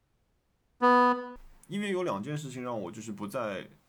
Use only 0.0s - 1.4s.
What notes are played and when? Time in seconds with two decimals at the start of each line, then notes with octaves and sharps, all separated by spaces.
0.82 B3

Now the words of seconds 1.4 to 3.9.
因为有两件事情让我就是不再